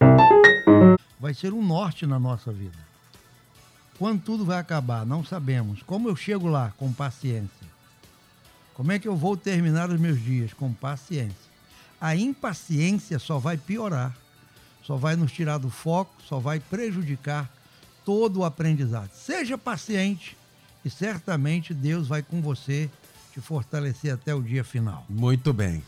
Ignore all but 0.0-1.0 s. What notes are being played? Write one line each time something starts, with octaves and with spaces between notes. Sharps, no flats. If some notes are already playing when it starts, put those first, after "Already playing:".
C2
A5
G#4
A#6
G#2
F#3